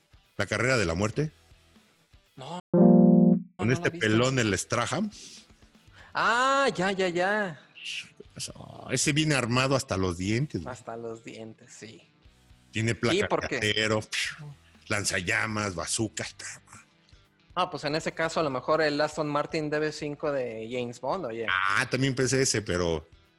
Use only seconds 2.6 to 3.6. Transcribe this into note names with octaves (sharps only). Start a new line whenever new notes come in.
F3 G3 A#3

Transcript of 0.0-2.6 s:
La carrera de la muerte. no.